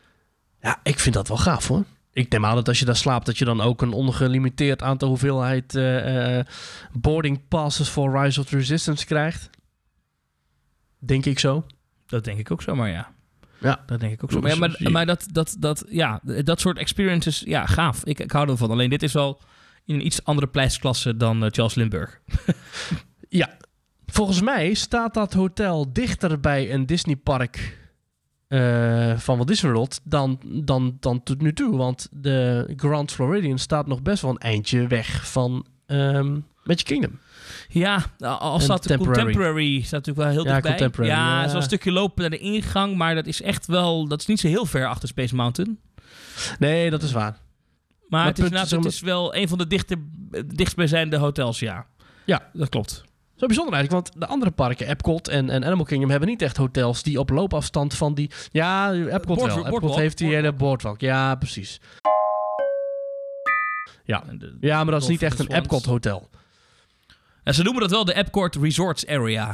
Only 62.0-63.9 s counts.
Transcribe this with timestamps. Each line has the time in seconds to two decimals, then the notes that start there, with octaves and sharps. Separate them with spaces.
62.05 D#5 F#5 G#5 C6
62.59 C#5
63.46 D#6 A6 B6 D7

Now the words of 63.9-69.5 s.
Ja. Ja, maar dat is niet echt een Epcot hotel. En ze noemen dat wel de Epcot Resorts Area.